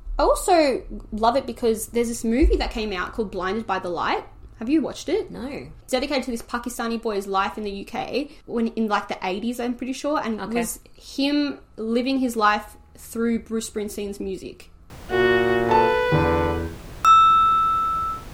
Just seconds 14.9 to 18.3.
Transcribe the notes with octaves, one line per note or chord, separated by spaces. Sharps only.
A#2 F#4
A4 B4 A5
E2 D3
E6